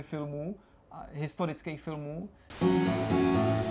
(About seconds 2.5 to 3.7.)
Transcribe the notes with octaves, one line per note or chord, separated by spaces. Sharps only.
F#3 C#4 F#4
A2
F#3 C#4 F#4
A2